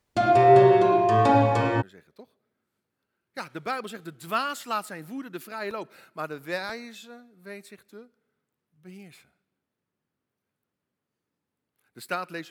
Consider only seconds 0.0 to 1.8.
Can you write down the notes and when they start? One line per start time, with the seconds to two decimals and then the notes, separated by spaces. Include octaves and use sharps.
0.17 F4
0.35 C3
0.56 F#3
0.81 F4
1.09 A2
1.25 C#4
1.55 A#2